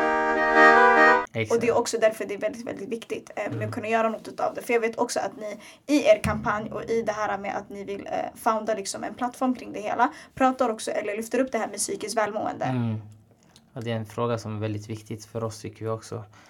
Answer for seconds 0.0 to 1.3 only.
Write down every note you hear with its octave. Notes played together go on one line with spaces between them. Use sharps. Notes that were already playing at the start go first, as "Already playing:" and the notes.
Already playing: A#3 D#4 G4
A#3 D#4 G4 D#5
D#4 D#5
B4
D#4 D#5
B4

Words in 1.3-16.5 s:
Exakt. Och det är också därför det är väldigt, väldigt viktigt eh, med att kunna göra något utav det. För jag vet också att ni i er kampanj och i det här med att ni vill eh, founda liksom en plattform kring det hela pratar också eller lyfter upp det här med psykiskt välmående. Mm. Och det är en fråga som är väldigt viktigt för oss tycker vi också.